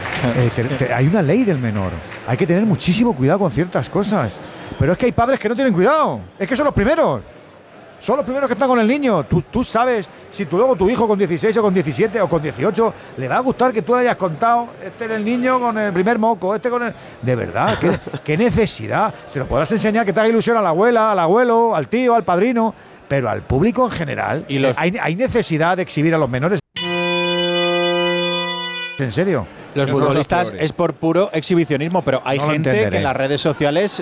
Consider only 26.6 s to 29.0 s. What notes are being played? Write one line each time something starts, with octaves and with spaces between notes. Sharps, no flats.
F3 B4 B5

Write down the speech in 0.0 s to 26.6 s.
eh, hay una ley del menor. Hay que tener muchísimo cuidado con ciertas cosas. Pero es que hay padres que no tienen cuidado. Es que son los primeros. Son los primeros que están con el niño. Tú, tú sabes si tu, luego tu hijo con 16 o con 17 o con 18 le va a gustar que tú le hayas contado. Este es el niño con el primer moco, este con el. De verdad, qué, qué necesidad. Se lo podrás enseñar que te haga ilusión a la abuela, al abuelo, al tío, al padrino. Pero al público en general, Y los- hay, hay necesidad de exhibir a los menores